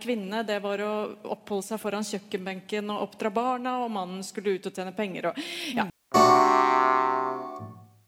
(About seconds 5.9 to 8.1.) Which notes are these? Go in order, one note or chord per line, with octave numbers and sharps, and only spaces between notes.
C3 A3 D4 F#4